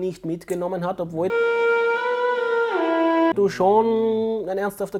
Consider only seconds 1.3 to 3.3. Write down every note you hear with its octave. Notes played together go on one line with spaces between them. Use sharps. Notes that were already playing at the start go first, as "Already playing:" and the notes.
Already playing: A#4
B4
A#4
E4